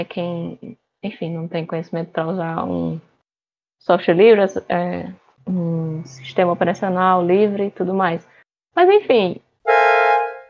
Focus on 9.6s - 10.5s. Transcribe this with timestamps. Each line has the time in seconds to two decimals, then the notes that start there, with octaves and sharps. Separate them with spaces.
9.68 A4 A#4 C5 E5 F5 G#5